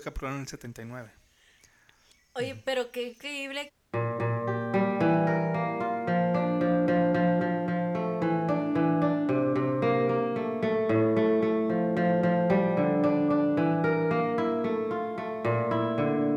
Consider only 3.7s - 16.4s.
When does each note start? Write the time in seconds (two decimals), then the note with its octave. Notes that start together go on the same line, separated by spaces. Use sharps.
3.94 A#2
4.20 A#2
4.47 G4
4.74 G3
5.00 E3
5.27 A#4
5.54 A#3
5.80 F4
6.07 F3
6.34 D4
6.61 F3
6.88 F3
7.14 F3
7.41 F3
7.68 F3
7.95 A3
8.22 E3
8.49 D4
8.75 E3
9.02 D4
9.29 C3
9.56 C3
9.82 A#3
10.09 A#3
10.36 A3
10.63 A3
10.89 A2
11.16 A3
11.42 A3
11.70 F3
11.97 F3
12.23 F3
12.50 G3
12.77 D3
13.04 D4
13.30 D4
13.57 E3
13.84 A#4
14.11 A#3
14.38 E4
14.64 A3
14.91 F4
15.18 A3
15.45 A#2
15.71 E4
15.98 D3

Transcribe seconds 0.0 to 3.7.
capturado en el 79. Oye, pero qué increíble